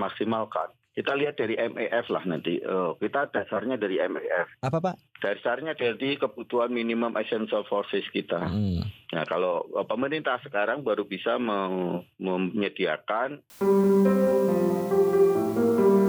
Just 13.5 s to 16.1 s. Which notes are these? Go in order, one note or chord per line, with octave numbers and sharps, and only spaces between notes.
G3
G3
C4
G3
F3
F3
G4
G4
A2
A#3
G3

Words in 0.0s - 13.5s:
maksimalkan. Kita lihat dari MEF lah nanti. Uh, kita dasarnya dari MEF. Apa Pak? Dasarnya dari kebutuhan minimum essential forces kita. Hmm. Nah kalau uh, pemerintah sekarang baru bisa menyediakan